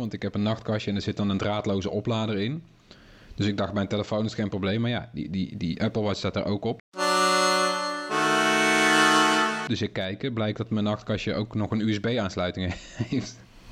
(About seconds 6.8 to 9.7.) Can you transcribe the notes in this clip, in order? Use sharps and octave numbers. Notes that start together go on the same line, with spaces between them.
F#3 D4
D#3 A3 F#4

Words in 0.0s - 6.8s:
Want ik heb een nachtkastje en er zit dan een draadloze oplader in. Dus ik dacht, mijn telefoon is geen probleem. Maar ja, die, die, die Apple Watch staat er ook op.